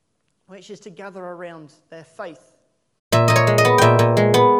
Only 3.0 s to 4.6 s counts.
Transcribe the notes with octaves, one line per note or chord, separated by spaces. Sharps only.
A#2 E5
A#2 D#5
C#5
G#3
D#5
B3
A#2 E5 G5
A#2
G#3
B3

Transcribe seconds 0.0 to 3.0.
which is to gather around their faith.